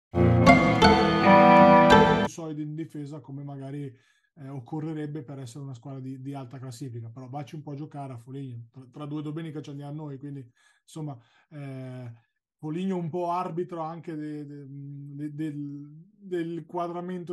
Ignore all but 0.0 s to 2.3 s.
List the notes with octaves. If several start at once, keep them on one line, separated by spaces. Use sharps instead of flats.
F2 A#2
E3 B3 C#4 F5
A4 F#5
G3
A4 G5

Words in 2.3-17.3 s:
solidi in difesa come magari eh, occorrerebbe per essere una squadra di, di, alta classifica. Però vacci un po' a giocare a Foligno, tra, tra due domeniche ci andiamo noi, quindi insomma... Eh, Poligno un po' arbitro anche de, de, de, del, del, quadramento